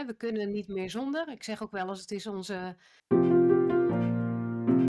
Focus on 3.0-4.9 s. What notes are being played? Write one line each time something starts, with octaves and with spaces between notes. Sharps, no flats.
C3 F3 G4
F4
G4
F4
A#2 F3
C3 F3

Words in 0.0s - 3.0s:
We kunnen niet meer zonder. Ik zeg ook wel eens, het is onze